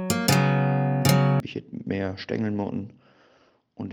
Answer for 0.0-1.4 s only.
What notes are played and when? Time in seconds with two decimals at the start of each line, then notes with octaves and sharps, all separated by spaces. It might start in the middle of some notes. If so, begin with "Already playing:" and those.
Already playing: F#3
0.10 A#3
0.28 C#3 F#3 B3
1.05 C#3 F#3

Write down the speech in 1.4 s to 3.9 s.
bisschen mehr stängeln machen und